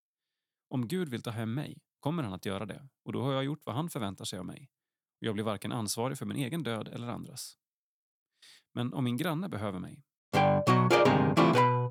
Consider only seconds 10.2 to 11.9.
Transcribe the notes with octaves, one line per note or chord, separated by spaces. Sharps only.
G2 D3 G3 G5
B2 F#3 F#4 D#5
F4 G#4 A#4 C5 D5 D#5
D2 G2 C3 D#3 G#3 A#5
E3 G3 A3 C4 E4 F4
B2 B4 F#5 B5